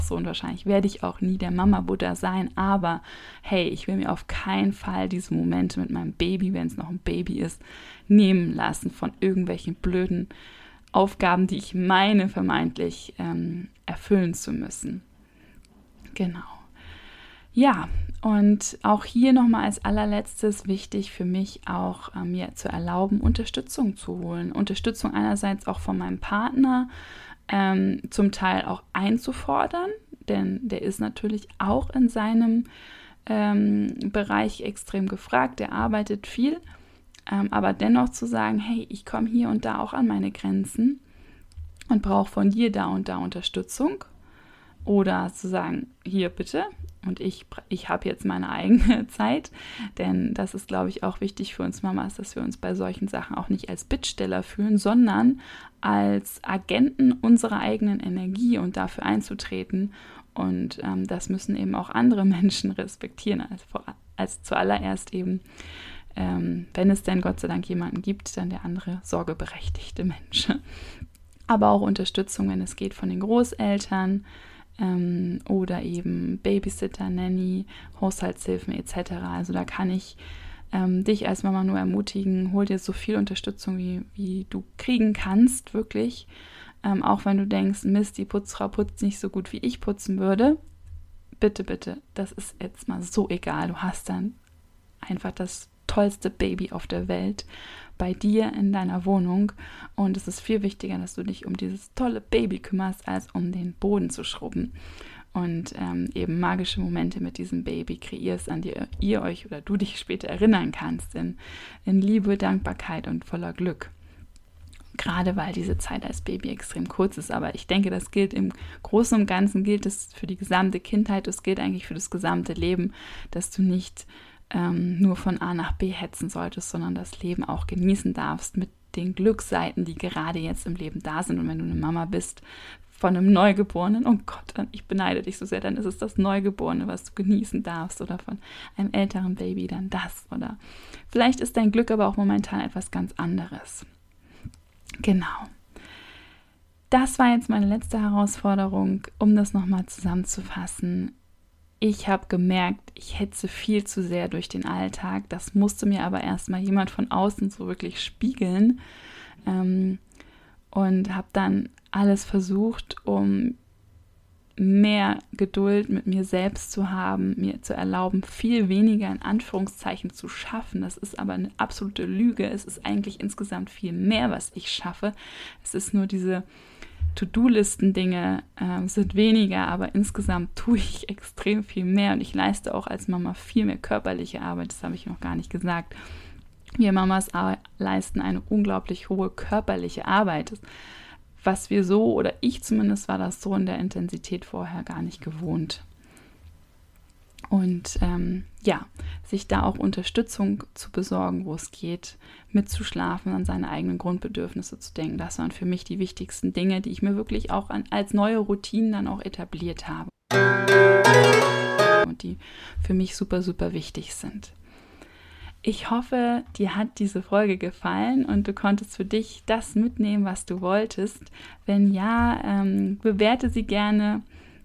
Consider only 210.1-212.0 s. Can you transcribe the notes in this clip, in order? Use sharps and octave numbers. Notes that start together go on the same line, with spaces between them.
B2 G3
B2 G3
B2 G#3 A#4
B4
A#4
A4
B2 G#3 C#5
D3 F3 G#3 D#5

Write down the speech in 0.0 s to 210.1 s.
so. Und wahrscheinlich werde ich auch nie der Mama-Buddha sein. Aber hey, ich will mir auf keinen Fall diese Momente mit meinem Baby, wenn es noch ein Baby ist, nehmen lassen von irgendwelchen blöden Aufgaben, die ich meine, vermeintlich ähm, erfüllen zu müssen. Genau. Ja, und auch hier nochmal als allerletztes wichtig für mich auch äh, mir zu erlauben, Unterstützung zu holen. Unterstützung einerseits auch von meinem Partner, ähm, zum Teil auch einzufordern, denn der ist natürlich auch in seinem ähm, Bereich extrem gefragt, der arbeitet viel, ähm, aber dennoch zu sagen, hey, ich komme hier und da auch an meine Grenzen und brauche von dir da und da Unterstützung. Oder zu sagen, hier bitte, und ich, ich habe jetzt meine eigene Zeit, denn das ist, glaube ich, auch wichtig für uns Mamas, dass wir uns bei solchen Sachen auch nicht als Bittsteller fühlen, sondern als Agenten unserer eigenen Energie und dafür einzutreten. Und ähm, das müssen eben auch andere Menschen respektieren, als, als zuallererst eben, ähm, wenn es denn Gott sei Dank jemanden gibt, dann der andere sorgeberechtigte Mensch. Aber auch Unterstützung, wenn es geht von den Großeltern, ähm, oder eben Babysitter, Nanny, Haushaltshilfen etc. Also da kann ich ähm, dich als Mama nur ermutigen, hol dir so viel Unterstützung, wie, wie du kriegen kannst, wirklich. Ähm, auch wenn du denkst, Mist, die Putzfrau putzt nicht so gut, wie ich putzen würde. Bitte, bitte, das ist jetzt mal so egal. Du hast dann einfach das tollste Baby auf der Welt bei dir in deiner Wohnung. Und es ist viel wichtiger, dass du dich um dieses tolle Baby kümmerst, als um den Boden zu schrubben. Und ähm, eben magische Momente mit diesem Baby kreierst, an die ihr euch oder du dich später erinnern kannst, in, in Liebe, Dankbarkeit und voller Glück gerade weil diese Zeit als Baby extrem kurz ist. Aber ich denke, das gilt im Großen und Ganzen, gilt es für die gesamte Kindheit, es gilt eigentlich für das gesamte Leben, dass du nicht ähm, nur von A nach B hetzen solltest, sondern das Leben auch genießen darfst mit den Glücksseiten, die gerade jetzt im Leben da sind. Und wenn du eine Mama bist von einem Neugeborenen, oh Gott, ich beneide dich so sehr, dann ist es das Neugeborene, was du genießen darfst. Oder von einem älteren Baby dann das. Oder vielleicht ist dein Glück aber auch momentan etwas ganz anderes. Genau. Das war jetzt meine letzte Herausforderung, um das nochmal zusammenzufassen ich habe gemerkt, ich hetze viel zu sehr durch den Alltag. Das musste mir aber erstmal jemand von außen so wirklich spiegeln. Ähm, und habe dann alles versucht, um mehr Geduld mit mir selbst zu haben, mir zu erlauben, viel weniger in Anführungszeichen zu schaffen. Das ist aber eine absolute Lüge. Es ist eigentlich insgesamt viel mehr, was ich schaffe. Es ist nur diese To-Do-Listen-Dinge äh, sind weniger, aber insgesamt tue ich extrem viel mehr und ich leiste auch als Mama viel mehr körperliche Arbeit, das habe ich noch gar nicht gesagt. Wir Mamas leisten eine unglaublich hohe körperliche Arbeit, was wir so, oder ich zumindest war das so in der Intensität vorher gar nicht gewohnt. Und ähm, ja, sich da auch Unterstützung zu besorgen, wo es geht, mitzuschlafen, an seine eigenen Grundbedürfnisse zu denken. Das waren für mich die wichtigsten Dinge, die ich mir wirklich auch an, als neue Routinen dann auch etabliert habe